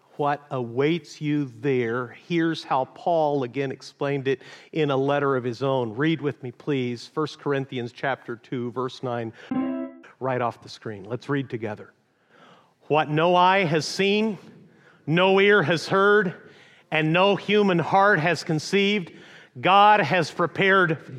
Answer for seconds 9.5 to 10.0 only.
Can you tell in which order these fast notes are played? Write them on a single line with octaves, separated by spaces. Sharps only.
C4 C#5 E4 D#5 E5